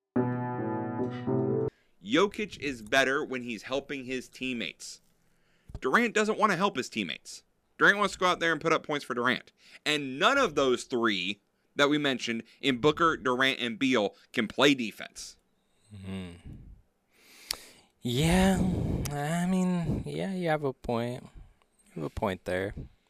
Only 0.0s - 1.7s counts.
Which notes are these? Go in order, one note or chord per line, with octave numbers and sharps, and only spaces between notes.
B2
A2
B2
A2 C3
A3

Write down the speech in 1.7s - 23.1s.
Jokic is better when he's helping his teammates. Durant doesn't want to help his teammates. Durant wants to go out there and put up points for Durant. And none of those three that we mentioned in Booker, Durant, and Beal can play defense. Mm-hmm. Yeah, I mean, yeah, you have a point. You have a point there.